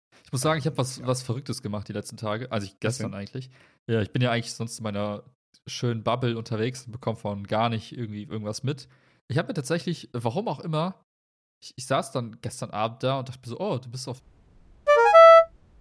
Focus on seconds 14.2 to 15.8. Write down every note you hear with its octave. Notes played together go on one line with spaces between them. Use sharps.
D5
A#4
G#5
E5